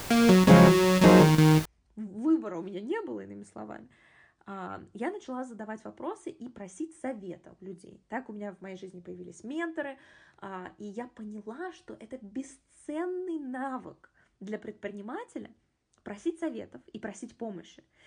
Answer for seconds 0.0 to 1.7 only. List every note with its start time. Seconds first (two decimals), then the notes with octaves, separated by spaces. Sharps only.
0.11 A#3
0.29 F#3
0.47 C#3 F3 F#3 G#3 C#4
1.02 F3 F#3 A#3 D#4 G#4 C5
1.20 D#3
1.38 D#3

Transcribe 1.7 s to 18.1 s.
выбора у меня не было, иными словами, я начала задавать вопросы и просить совета у людей. Так у меня в моей жизни появились менторы, а, и я поняла, что это бесценный навык для предпринимателя просить советов и просить помощи.